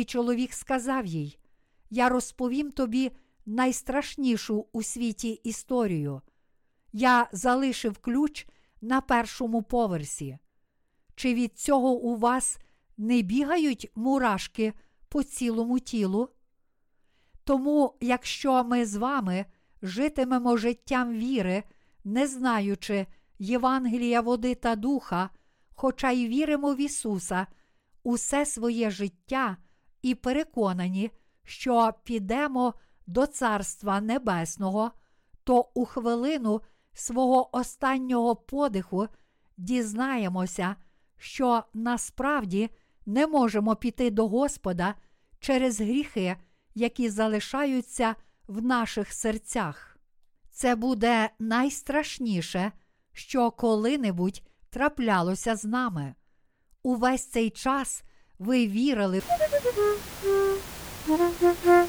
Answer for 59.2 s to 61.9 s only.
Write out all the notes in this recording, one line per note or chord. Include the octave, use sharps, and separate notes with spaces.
F5
D#5
D5
B4
G#4
G4
D#4
F4
F4
F4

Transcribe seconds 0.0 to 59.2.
чоловік сказав їй: Я розповім тобі найстрашнішу у світі історію. Я залишив ключ на першому поверсі. Чи від цього у вас не бігають мурашки по цілому тілу? Тому, якщо ми з вами житимемо життям віри, не знаючи Євангелія води та духа, хоча й віримо в Ісуса усе своє життя і переконані, що підемо до Царства Небесного, то у хвилину свого останнього подиху дізнаємося, що насправді не можемо піти до Господа через гріхи, які залишаються в наших серцях. Це буде найстрашніше, що коли-небудь траплялося з нами. Увесь цей час ви вірили